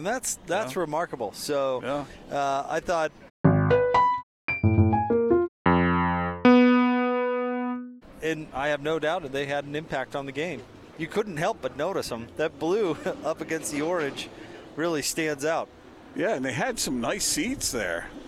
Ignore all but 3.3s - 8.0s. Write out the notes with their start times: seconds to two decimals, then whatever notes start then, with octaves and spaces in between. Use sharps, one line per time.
3.44 G#1
3.70 B4
3.94 B5
4.48 D7
4.63 A2
4.77 A2
4.93 G#5
5.10 A#3
5.30 F4
5.66 F2
6.45 B3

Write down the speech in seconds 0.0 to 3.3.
That's that's Yeah. remarkable. So Yeah. uh, I thought,